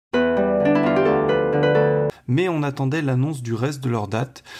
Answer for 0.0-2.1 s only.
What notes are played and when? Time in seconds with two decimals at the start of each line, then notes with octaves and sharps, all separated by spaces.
0.13 E2 B4
0.37 G3
0.60 D3
0.65 D4
0.75 E4
0.83 E2 F4
0.96 G4
1.05 D2 A4
1.28 F3 B4
1.52 D3
1.63 B4
1.74 D2 A4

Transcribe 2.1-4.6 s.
mais on attendait l'annonce du reste de leurs dates.